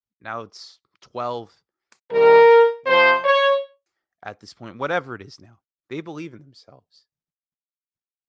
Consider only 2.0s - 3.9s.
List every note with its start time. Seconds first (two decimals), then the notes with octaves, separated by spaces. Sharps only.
2.10 C3 D#3 G3 A#4
2.85 C3 F3 C5
3.23 C#5